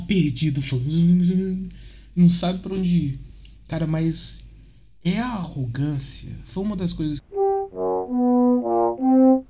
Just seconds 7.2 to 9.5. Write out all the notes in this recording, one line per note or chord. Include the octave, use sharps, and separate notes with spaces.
G4
F#2
B3
A#2
C4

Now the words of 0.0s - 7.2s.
perdido, falando. Não sabe pra onde ir. Cara, mas é a arrogância. Foi uma das coisas